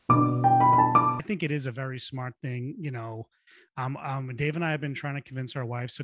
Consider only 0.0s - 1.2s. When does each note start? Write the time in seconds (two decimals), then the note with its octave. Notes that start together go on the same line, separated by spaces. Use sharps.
0.09 B2 B3 D4 D6
0.44 G5
0.60 B5
0.72 B5
0.78 A5
0.95 D6